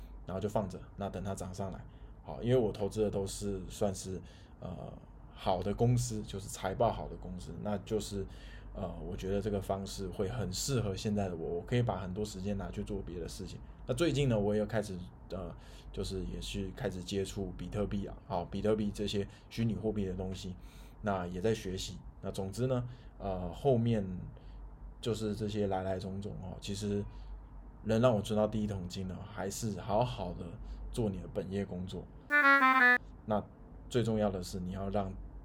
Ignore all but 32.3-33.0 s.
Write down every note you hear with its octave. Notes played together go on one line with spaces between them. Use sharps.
D4
C#4
C4
C4
B3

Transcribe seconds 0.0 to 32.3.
然后就放着，那等它涨上来。好，因为我投资的都是算是呃好的公司，就是财报好的公司，那就是呃我觉得这个方式会很适合现在的我，我可以把很多时间拿去做别的事情。那最近呢，我也开始呃就是也是开始接触比特币啊，好，比特币这些虚拟货币的东西，那也在学习。那总之呢，呃后面就是这些来来种种哦，其实。能让我存到第一桶金呢，还是好好的做你的本业工作。